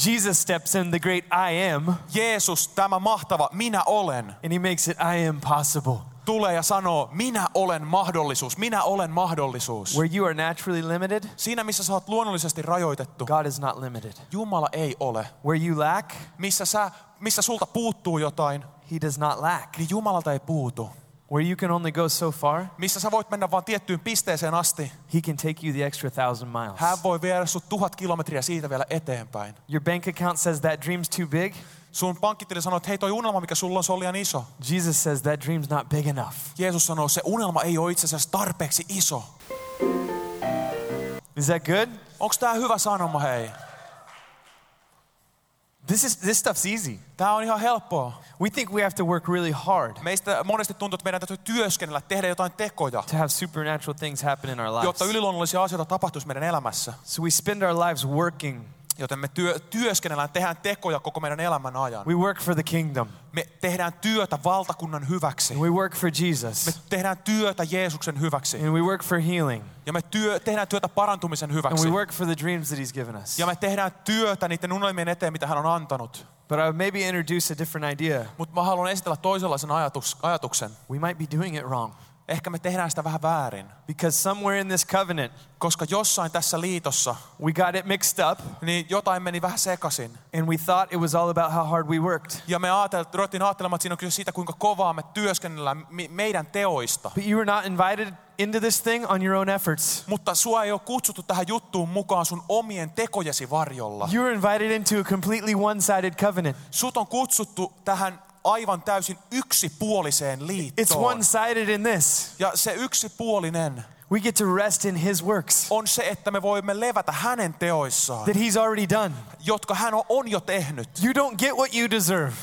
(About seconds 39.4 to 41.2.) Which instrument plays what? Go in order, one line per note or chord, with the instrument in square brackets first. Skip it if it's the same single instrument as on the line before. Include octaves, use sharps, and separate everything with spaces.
[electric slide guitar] C5
[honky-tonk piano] F3 F#3 A#3 [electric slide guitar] C4 C5
[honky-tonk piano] F3 [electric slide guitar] A4
[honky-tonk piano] B1 D#3 [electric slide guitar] D#5 E5 G5
[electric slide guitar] A#4 D5
[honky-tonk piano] C2